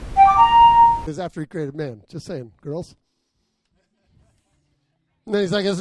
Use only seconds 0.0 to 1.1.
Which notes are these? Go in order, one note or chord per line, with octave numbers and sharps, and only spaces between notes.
G5
D6
A#5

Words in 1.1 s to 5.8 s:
is after he created man. Just saying, girls. And then he's like, it's